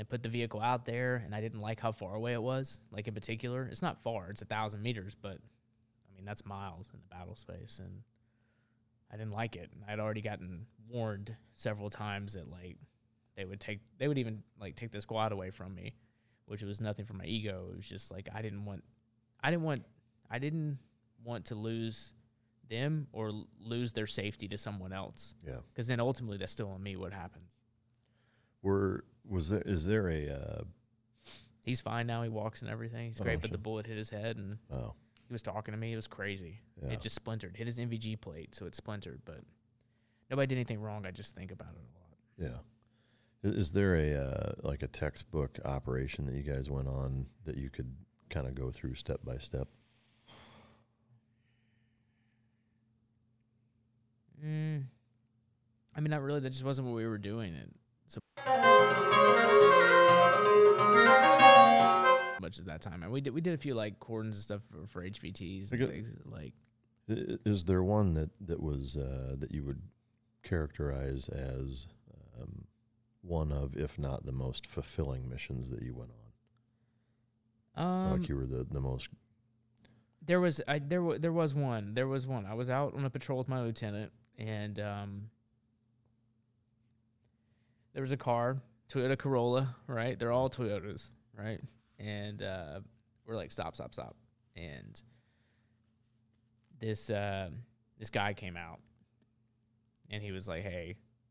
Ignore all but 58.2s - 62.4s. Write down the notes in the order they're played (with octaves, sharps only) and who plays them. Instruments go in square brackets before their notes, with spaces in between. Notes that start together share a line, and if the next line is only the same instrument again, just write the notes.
[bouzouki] C#4
C4
A#3
[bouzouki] G#3 [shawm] C5
[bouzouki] F#3
G#3
F#3
[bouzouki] G#3 [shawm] C#5
[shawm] C5
[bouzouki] A#3
[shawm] A#4
[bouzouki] G#3 [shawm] C#5
[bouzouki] F3 [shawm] C#5
[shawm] C5
A#4
C5
[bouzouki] F3
F#3
G#3
G#3
F#3
G#3
[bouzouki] A#3 [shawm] A#4
[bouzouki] C4 [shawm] C5
[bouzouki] D#4 [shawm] C#5
[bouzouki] C#4
[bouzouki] C4 [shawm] C#5
[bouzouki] A#3
F#3
[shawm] C5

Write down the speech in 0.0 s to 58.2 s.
then put the vehicle out there. And I didn't like how far away it was. Like in particular, it's not far. It's a thousand meters, but I mean that's miles in the battle space, and I didn't like it. And I'd already gotten warned several times that like they would take they would even like take the squad away from me, which was nothing for my ego. It was just like I didn't want I didn't want I didn't want to lose them or lose their safety to someone else. Yeah. Because then ultimately that's still on me what happens. Were, was there, is there a, uh, He's fine now. He walks and everything. He's Oh, great, but sure. the bullet hit his head and oh, he was talking to me. It was crazy. Yeah. It just splintered. Hit his NVG plate, so it splintered. But nobody did anything wrong. I just think about it a lot. yeah. Is there a uh, like a textbook operation that you guys went on that you could kind of go through step by step? Mm, I mean, not really. That just wasn't what we were doing it so